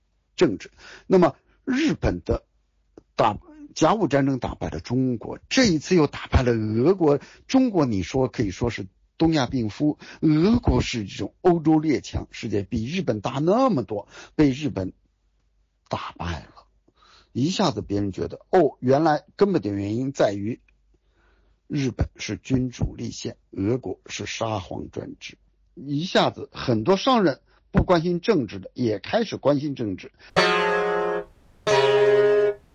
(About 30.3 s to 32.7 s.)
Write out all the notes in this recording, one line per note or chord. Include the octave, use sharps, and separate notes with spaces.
F3 F#3 G#3
C3 G#3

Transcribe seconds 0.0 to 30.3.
政治。那么，日本的打甲午战争打败了中国，这一次又打败了俄国。中国你说可以说是东亚病夫，俄国是这种欧洲列强，世界比日本大那么多，被日本打败了。一下子，别人觉得哦，原来根本的原因在于，日本是君主立宪，俄国是沙皇专制。一下子，很多商人不关心政治的也开始关心政治，